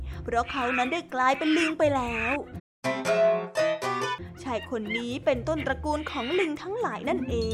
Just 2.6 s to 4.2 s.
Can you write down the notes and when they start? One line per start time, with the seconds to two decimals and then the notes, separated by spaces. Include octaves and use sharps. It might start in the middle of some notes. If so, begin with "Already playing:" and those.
2.84 G3 A3 C4
3.05 F3 F#3 G#3 E5
3.55 E3 D#5 A5
3.82 B2 B3 D4 G4
4.02 A4 B4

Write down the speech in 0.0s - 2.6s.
เพราะเขานั้นได้กลายเป็นลิงไปแล้ว